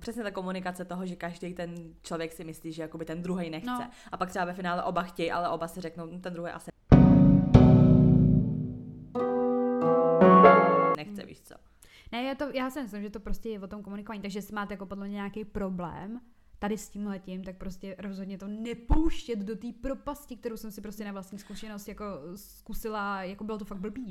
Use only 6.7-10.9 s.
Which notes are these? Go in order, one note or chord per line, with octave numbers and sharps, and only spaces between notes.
G#1 C#3 F#3 B3
G#1 B2 D3 F#3
B3 G4
E3 C4
F#3 C#4 G#4 C#6
A4 C#5 F5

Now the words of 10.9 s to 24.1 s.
nechce, mm. víš co. Ne, já, to, já si myslím, že to prostě je o tom komunikování, takže jestli máte jako podle mě nějaký problém, tady s tím letím, tak prostě rozhodně to nepouštět do té propasti, kterou jsem si prostě na vlastní zkušenost jako zkusila, jako bylo to fakt blbý.